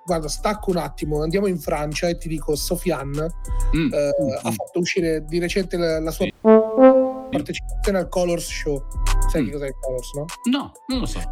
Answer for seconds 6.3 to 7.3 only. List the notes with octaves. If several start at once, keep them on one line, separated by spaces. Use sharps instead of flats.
A3
C4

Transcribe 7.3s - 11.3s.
partecipazione al Colors Show. Sai mm. che cos'è il Colors, no? No, non lo so.